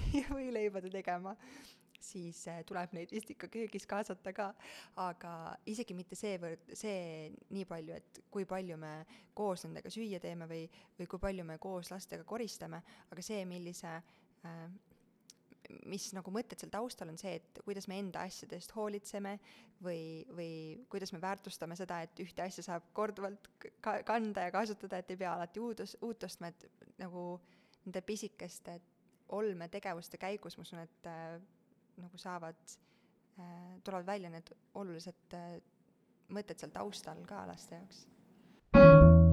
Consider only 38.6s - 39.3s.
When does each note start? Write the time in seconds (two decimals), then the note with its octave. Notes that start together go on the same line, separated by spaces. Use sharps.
38.74 F#3 C#4
38.82 E3
38.92 D#3
39.01 E2 E3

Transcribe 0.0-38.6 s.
ja võileibade tegema, siis äh, tuleb neid vist ikka köögis kaasata ka, aga isegi mitte seevõrd, see nii palju, et kui palju me koos nendega süüa teeme või, või kui palju me koos lastega koristame, aga see, millise äh, mis nagu mõtted seal taustal on see, et kuidas me enda asjade eest hoolitseme või, või kuidas me väärtustame seda, et ühte asja saab korduvalt ka kanda ja kasutada, et ei pea alati uudus, uut ostma, et nagu nende pisikeste olmetegevuste käigus ma usun, et äh, nagu saavad äh,, tulevad välja need olulised äh, mõtted seal taustal ka laste jaoks.